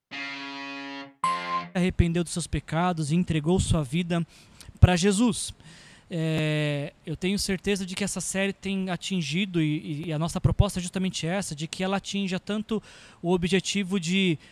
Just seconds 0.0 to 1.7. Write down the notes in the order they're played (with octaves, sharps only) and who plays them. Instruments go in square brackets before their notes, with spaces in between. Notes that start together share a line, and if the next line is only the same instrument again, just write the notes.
[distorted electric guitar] C#3
[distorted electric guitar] F2 [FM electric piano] C6